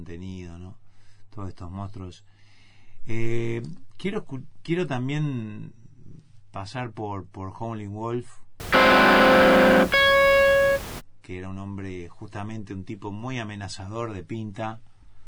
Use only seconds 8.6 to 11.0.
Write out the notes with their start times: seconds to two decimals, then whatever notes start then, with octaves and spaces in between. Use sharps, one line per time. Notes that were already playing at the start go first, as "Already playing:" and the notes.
8.74 F#3 G#3 C4 D4 E4 C5
9.94 C#5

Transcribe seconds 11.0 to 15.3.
que era un hombre, justamente un tipo muy amenazador de pinta,